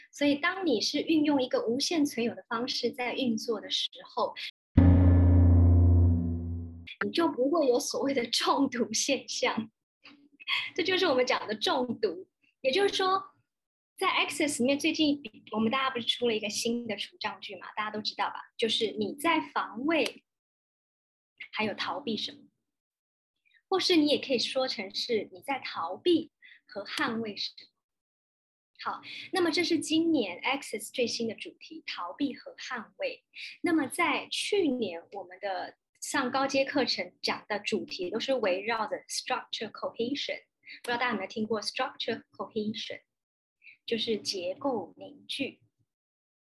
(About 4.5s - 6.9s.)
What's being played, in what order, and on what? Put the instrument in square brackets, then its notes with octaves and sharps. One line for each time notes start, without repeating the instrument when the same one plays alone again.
[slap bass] F2 B3 C#4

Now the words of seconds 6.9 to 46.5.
你就不会有所谓的 中毒现象。这就是我们讲的中毒。也就是说，在 Access 里面，最近我们大家不是出了一个新的除障句嘛？大家都知道吧？就是你在防卫，还有逃避什么？或是你也可以说成是你在逃避和捍卫什么？好，那么这是今年 Access 最新的主题：逃避和捍卫。那么在去年我们的上高阶课程讲的主题都是围绕着 Structure Cohesion。不知道大家有没有听过 Structure Cohesion？就是结构凝聚。